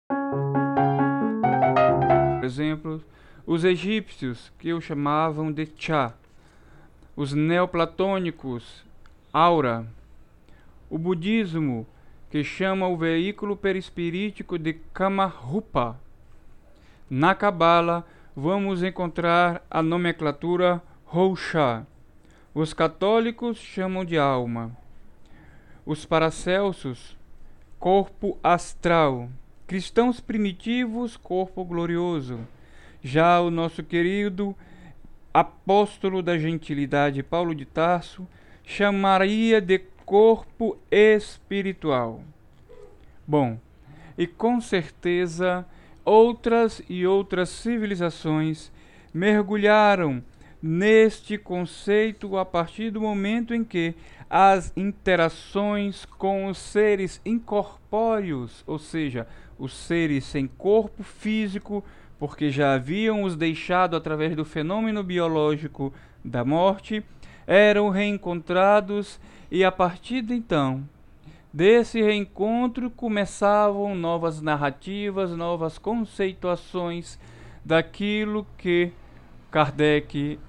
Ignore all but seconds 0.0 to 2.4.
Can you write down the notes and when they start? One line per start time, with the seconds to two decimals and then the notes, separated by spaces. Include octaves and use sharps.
0.10 C#4
0.32 C#3
0.55 C#4
0.77 C#3 F5 G5
0.99 C#4
1.21 A3
1.43 C3 F#5
1.52 G5
1.62 E5 F#5
1.66 C3
1.76 D#5 F5
1.88 C#2
2.02 G5
2.10 C#2 E5 F#5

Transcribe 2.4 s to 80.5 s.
exemplo, os egípcios, que o chamavam de Chá, os neoplatônicos, Aura, o budismo, que chama o veículo perispirítico de Kamarupa. Na Cabala, vamos encontrar a nomenclatura Rouxá. Os católicos chamam de alma. Os paracelsos, corpo astral. Cristãos primitivos, corpo glorioso. Já o nosso querido apóstolo da gentilidade Paulo de Tarso chamaria de corpo espiritual. Bom, e com certeza outras e outras civilizações mergulharam neste conceito a partir do momento em que as interações com os seres incorpóreos, ou seja, os seres sem corpo físico, porque já haviam os deixado através do fenômeno biológico da morte, eram reencontrados e a partir de então, desse reencontro começavam novas narrativas, novas conceituações daquilo que Kardec